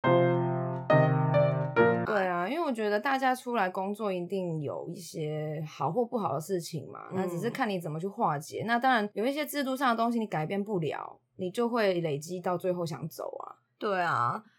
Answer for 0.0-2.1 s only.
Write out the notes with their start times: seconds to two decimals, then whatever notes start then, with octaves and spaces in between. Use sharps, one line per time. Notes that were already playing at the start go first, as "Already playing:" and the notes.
0.04 C3 F3 C5
0.90 C3 D#3 D#5
1.34 D5
1.76 A#2 F3 A#4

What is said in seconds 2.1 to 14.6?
对啊，因为我觉得大家出来工作一定有一些好或不好的事情嘛，那只是看你怎么去化解。那当然有一些制度上的东西你改变不了，你就会累积到最后想走啊。对啊，